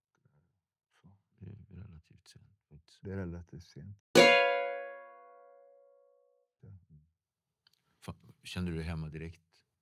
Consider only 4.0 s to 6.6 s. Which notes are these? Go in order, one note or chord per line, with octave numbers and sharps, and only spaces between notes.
B4 C#5 F5